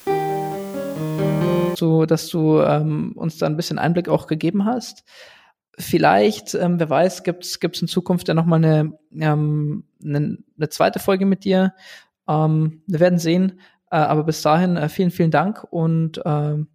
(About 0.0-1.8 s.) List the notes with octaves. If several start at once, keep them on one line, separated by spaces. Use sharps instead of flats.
D#3 G4
G3
G3
D#2 C#4
D#3
D#2 G3
F3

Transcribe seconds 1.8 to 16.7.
du, dass du ähm, uns da ein bisschen Einblick auch gegeben hast. Vielleicht, ähm, wer weiß, gibt's gibt's in Zukunft ja noch mal eine, ähm, eine, eine zweite Folge mit dir. Ähm, wir werden sehen. Äh, aber bis dahin äh, vielen, vielen Dank und äh,